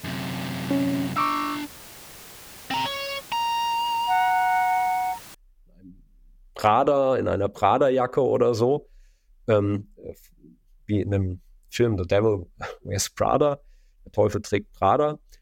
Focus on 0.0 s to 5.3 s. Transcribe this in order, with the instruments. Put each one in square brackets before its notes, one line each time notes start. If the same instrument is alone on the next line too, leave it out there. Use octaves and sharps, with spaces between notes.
[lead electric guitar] F#2 C3
[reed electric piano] C#4
[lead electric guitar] D4 A#5 [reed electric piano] C#6 D6 E6
[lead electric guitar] C4 A#5
C#5
A#5
[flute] F#5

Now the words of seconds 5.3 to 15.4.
in einem Prada, in einer Prada-Jacke oder so, ähm, wie in einem Film The Devil Wears Prada, der Teufel trägt Prada.